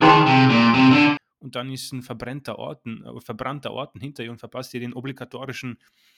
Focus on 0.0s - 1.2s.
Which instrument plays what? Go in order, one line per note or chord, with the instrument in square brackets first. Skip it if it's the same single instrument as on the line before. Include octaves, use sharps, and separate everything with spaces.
[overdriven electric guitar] D#3 [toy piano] D#4 G#4 C5 G5 C6
[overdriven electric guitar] C3
A#2
C3
D3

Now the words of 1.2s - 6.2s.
und dann ist ein verbrannter Orten, äh, verbrannter Orten hinter ihr und verpasst ihr den obligatorischen